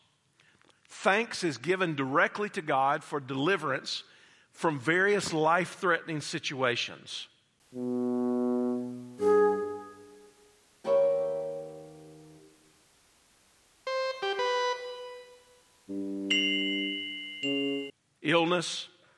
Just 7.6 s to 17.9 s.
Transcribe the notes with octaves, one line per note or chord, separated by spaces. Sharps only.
B2
G2 G#4
D#2 G4 A#4 B4 C#5 E5
C5
G4
B4
G2
C7 F7 F#7
C#3 F7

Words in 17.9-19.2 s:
illness,